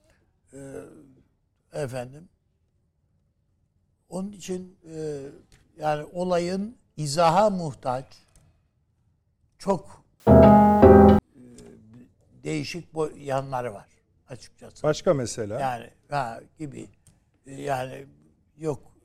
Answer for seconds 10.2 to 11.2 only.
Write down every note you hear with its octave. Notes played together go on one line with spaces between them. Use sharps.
E1 C3 A#3
G#3
E1 G#2 C4 F#4 G4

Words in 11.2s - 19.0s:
e, değişik yanları var açıkçası. Başka mesela? Yani ha, gibi. Yani yok